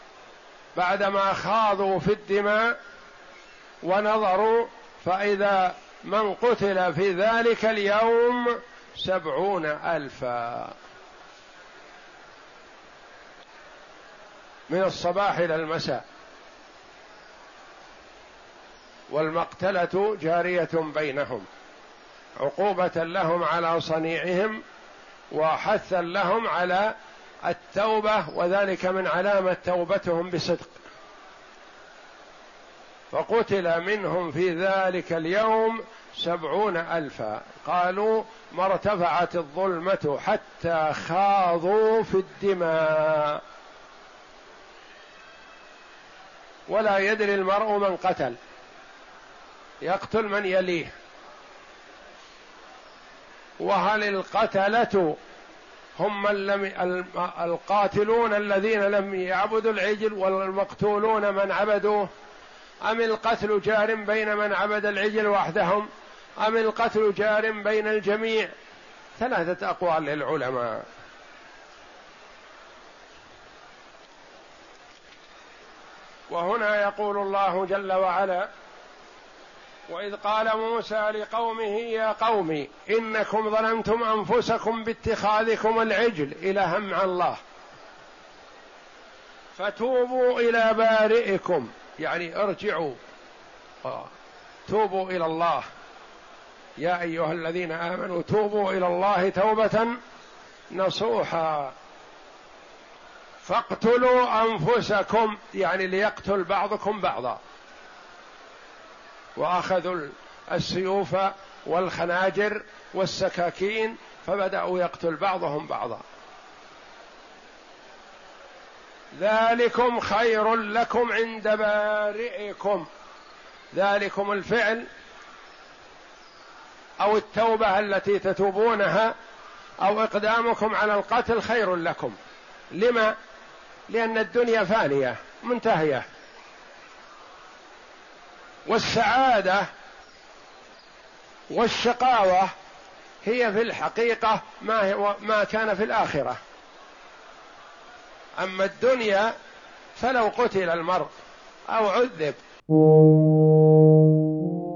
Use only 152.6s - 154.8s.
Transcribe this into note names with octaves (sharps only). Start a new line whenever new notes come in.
D#3
D#3
F3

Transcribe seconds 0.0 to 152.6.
بعدما خاضوا في الدماء ونظروا فإذا من قتل في ذلك اليوم سبعون ألفا. من الصباح إلى المساء. والمقتلة جارية بينهم عقوبة لهم على صنيعهم وحثا لهم على التوبة وذلك من علامة توبتهم بصدق. فقتل منهم في ذلك اليوم سبعون ألفا. قالوا ما ارتفعت الظلمة حتى خاضوا في الدماء. ولا يدري المرء من قتل. يقتل من يليه. وهل القتلة هم من لم القاتلون الذين لم يعبدوا العجل والمقتولون من عبدوه؟ أم القتل جار بين من عبد العجل وحدهم؟ أم القتل جار بين الجميع؟ ثلاثة أقوال للعلماء. وهنا يقول الله جل وعلا وإذ قال موسى لقومه يا قوم إنكم ظلمتم أنفسكم باتخاذكم العجل الها مع الله. فتوبوا إلى بارئكم يعني ارجعوا. آه. توبوا إلى الله. يا أيها الذين آمنوا توبوا إلى الله توبة نصوحا. فاقتلوا أنفسكم يعني ليقتل بعضكم بعضا. وأخذوا السيوف والخناجر والسكاكين فبدأوا يقتل بعضهم بعضا. ذلكم خير لكم عند بارئكم. ذلكم الفعل أو التوبة التي تتوبونها أو إقدامكم على القتل خير لكم. لما؟ لأن الدنيا فانية منتهية. والسعادة والشقاوة هي في الحقيقة ما ما كان في الآخرة. أما الدنيا فلو قتل المرء أو عذب